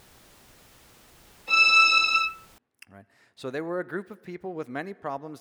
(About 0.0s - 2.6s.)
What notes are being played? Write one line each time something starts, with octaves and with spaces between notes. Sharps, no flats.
E6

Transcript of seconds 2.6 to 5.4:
Right? So they were a group of people with many problems.